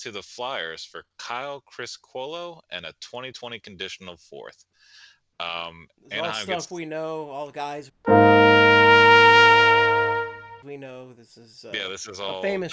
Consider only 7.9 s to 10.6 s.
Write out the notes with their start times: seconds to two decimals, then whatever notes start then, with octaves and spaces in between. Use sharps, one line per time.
8.08 G#2 A#3 D#4 A#4